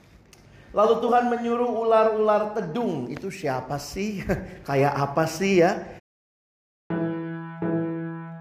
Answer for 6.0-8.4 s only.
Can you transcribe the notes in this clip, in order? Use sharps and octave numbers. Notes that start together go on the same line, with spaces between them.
E3
E3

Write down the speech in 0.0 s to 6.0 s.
Lalu Tuhan menyuruh ular-ular tedung. Itu siapa sih? Kayak apa sih ya?